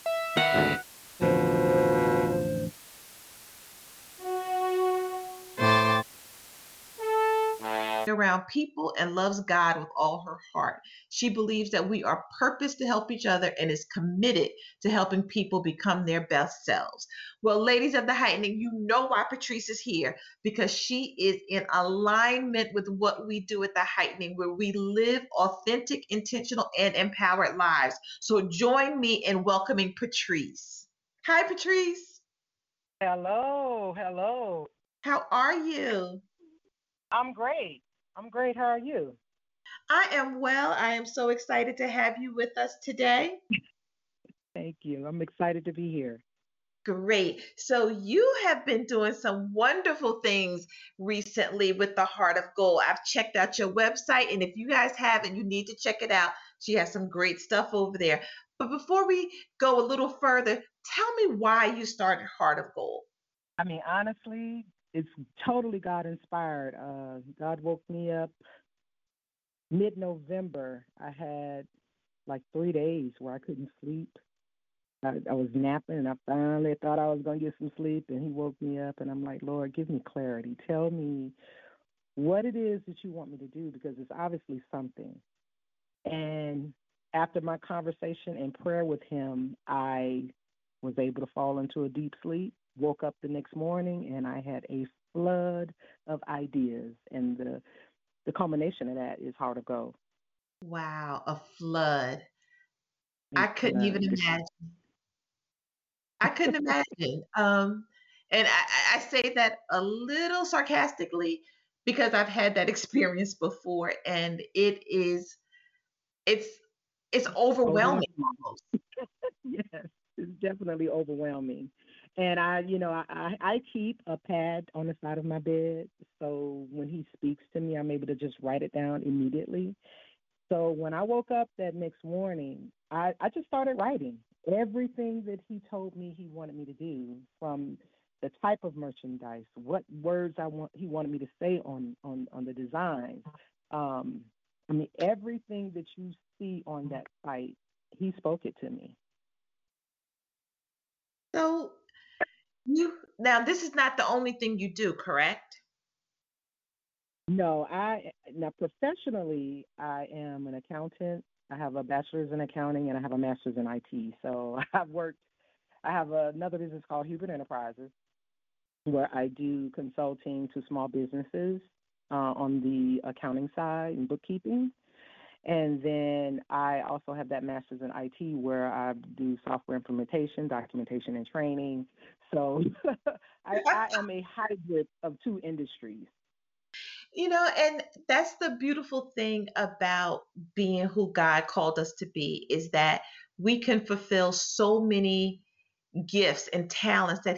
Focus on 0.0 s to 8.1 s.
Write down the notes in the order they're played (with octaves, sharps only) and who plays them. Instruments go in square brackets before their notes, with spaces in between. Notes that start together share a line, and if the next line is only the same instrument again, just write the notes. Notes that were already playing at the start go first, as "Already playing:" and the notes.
[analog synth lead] E5
[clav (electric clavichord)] D#3 [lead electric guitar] D#4 B4 [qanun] F#5
[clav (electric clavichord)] G#1 D2
[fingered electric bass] A1 F2 D3 [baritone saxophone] B2 [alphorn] F3 [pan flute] C5
[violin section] F#4
[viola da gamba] A2 C5 [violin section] G5 D6 A6
[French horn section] A4
A2